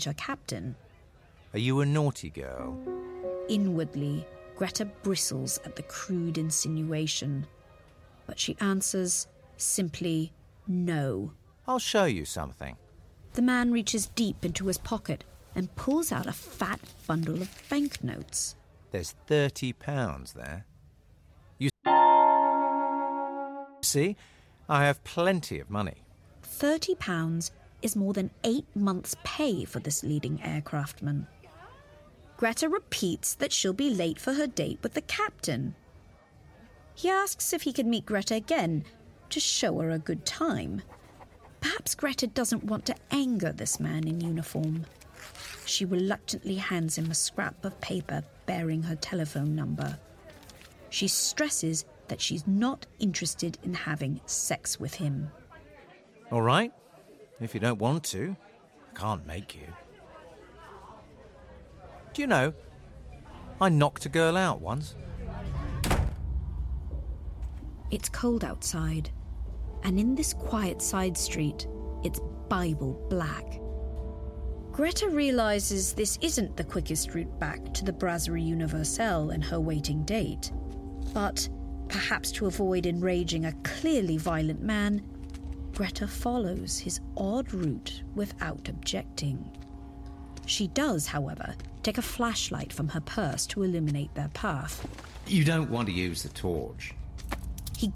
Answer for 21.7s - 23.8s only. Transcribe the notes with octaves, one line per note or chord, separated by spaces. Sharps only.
C#4 F4 D#5 G5 A5 A#5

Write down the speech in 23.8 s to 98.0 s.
see, I have plenty of money. Thirty pounds is more than eight months' pay for this leading aircraftman. Greta repeats that she'll be late for her date with the captain. He asks if he can meet Greta again to show her a good time. Perhaps Greta doesn't want to anger this man in uniform. She reluctantly hands him a scrap of paper bearing her telephone number. She stresses that she's not interested in having sex with him. All right. If you don't want to, I can't make you. Do you know, I knocked a girl out once. It's cold outside, and in this quiet side street, it's Bible black. Greta realizes this isn't the quickest route back to the Brasserie Universelle and her waiting date, but perhaps to avoid enraging a clearly violent man, Greta follows his odd route without objecting. She does, however, take a flashlight from her purse to illuminate their path. You don't want to use the torch. He